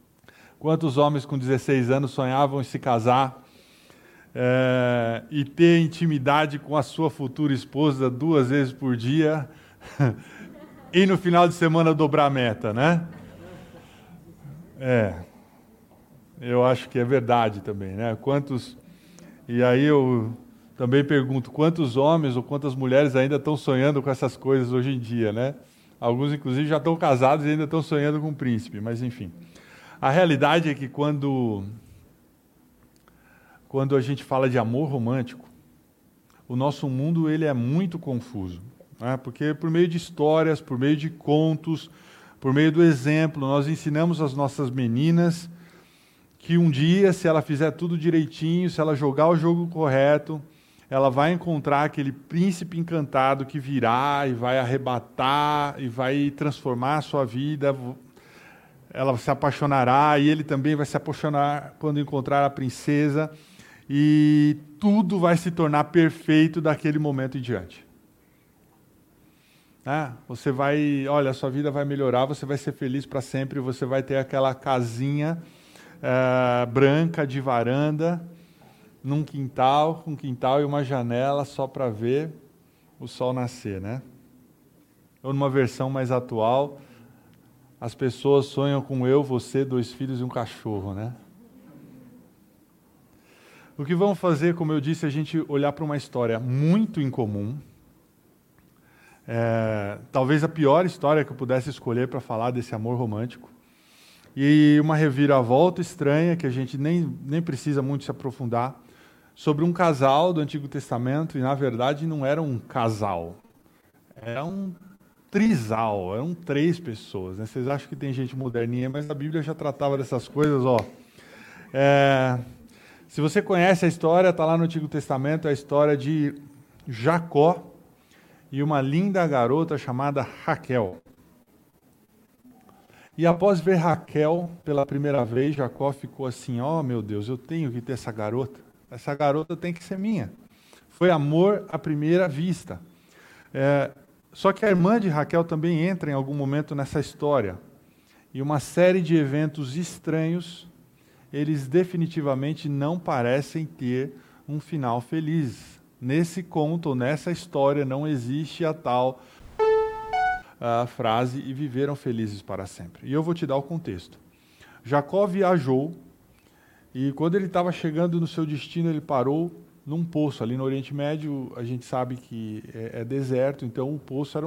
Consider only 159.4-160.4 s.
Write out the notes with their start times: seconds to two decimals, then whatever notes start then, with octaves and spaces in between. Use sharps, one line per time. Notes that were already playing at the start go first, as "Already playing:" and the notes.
159.59 A4
160.13 F#5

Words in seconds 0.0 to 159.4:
Quantos homens com 16 anos sonhavam em se casar é, e ter intimidade com a sua futura esposa duas vezes por dia e no final de semana dobrar a meta, né? É, eu acho que é verdade também, né? Quantos e aí eu também pergunto quantos homens ou quantas mulheres ainda estão sonhando com essas coisas hoje em dia, né? Alguns inclusive já estão casados e ainda estão sonhando com um príncipe, mas enfim. A realidade é que quando quando a gente fala de amor romântico, o nosso mundo ele é muito confuso, né? porque por meio de histórias, por meio de contos, por meio do exemplo, nós ensinamos as nossas meninas que um dia, se ela fizer tudo direitinho, se ela jogar o jogo correto, ela vai encontrar aquele príncipe encantado que virá e vai arrebatar e vai transformar a sua vida. Ela se apaixonará e ele também vai se apaixonar quando encontrar a princesa e tudo vai se tornar perfeito daquele momento em diante. Ah, você vai, olha, a sua vida vai melhorar, você vai ser feliz para sempre, você vai ter aquela casinha uh, branca de varanda, num quintal, um quintal e uma janela só para ver o sol nascer, né? Ou numa versão mais atual, as pessoas sonham com eu, você, dois filhos e um cachorro, né? O que vamos fazer, como eu disse, é a gente olhar para uma história muito incomum. É, talvez a pior história que eu pudesse escolher para falar desse amor romântico. E uma reviravolta estranha, que a gente nem, nem precisa muito se aprofundar, sobre um casal do Antigo Testamento, e na verdade não era um casal, era um trisal, eram três pessoas. Né? Vocês acham que tem gente moderninha, mas a Bíblia já tratava dessas coisas. Ó. É, se você conhece a história, está lá no Antigo Testamento, é a história de Jacó e uma linda garota chamada Raquel. E após ver Raquel pela primeira vez, Jacó ficou assim: ó oh, meu Deus, eu tenho que ter essa garota. Essa garota tem que ser minha. Foi amor à primeira vista. É, só que a irmã de Raquel também entra em algum momento nessa história. E uma série de eventos estranhos, eles definitivamente não parecem ter um final feliz. Nesse conto, nessa história, não existe a tal